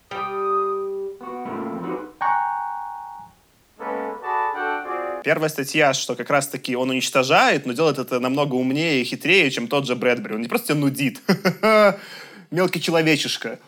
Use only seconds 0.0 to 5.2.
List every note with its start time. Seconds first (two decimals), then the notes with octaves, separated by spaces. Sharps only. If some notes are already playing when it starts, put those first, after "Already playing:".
0.11 G3 G5 D#6
1.21 B3 F#4
1.45 A2 C#3 A3 A#3 E4 F4
1.72 F2 C4
1.84 D#4 F#4 G#4 B4
2.21 G5 G#5 A#5 C#6 F#6
3.80 G#3 A#3 B3 C#4 A4 B4
4.23 F#4 G#4 A4 D5 A5 B5
4.54 D4 F#4 A4 F#5 G5
4.84 C4 F4 F#4 G#4 D5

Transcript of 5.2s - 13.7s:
Первая статья, что как раз-таки он уничтожает, но делает это намного умнее и хитрее, чем тот же Брэдбери. Он не просто тебя нудит. Мелкий человечишка.